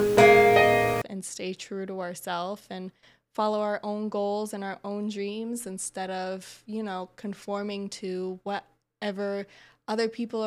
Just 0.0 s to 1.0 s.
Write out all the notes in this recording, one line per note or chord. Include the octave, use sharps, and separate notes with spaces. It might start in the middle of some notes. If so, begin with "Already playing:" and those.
Already playing: G#3
G#3 A#3
D#5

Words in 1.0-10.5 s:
and stay true to ourselves and follow our own goals and our own dreams instead of, you know, conforming to whatever other people